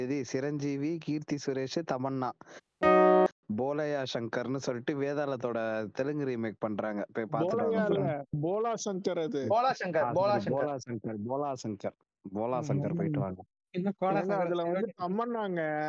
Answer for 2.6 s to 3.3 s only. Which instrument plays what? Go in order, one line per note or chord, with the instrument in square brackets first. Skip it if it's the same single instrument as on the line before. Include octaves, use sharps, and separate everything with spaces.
[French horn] F#3 [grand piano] D#4